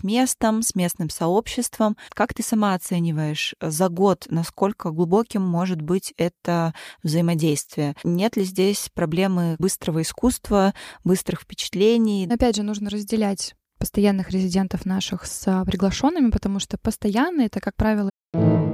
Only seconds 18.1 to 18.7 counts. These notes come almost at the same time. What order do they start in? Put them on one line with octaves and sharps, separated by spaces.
E3 A2 D#3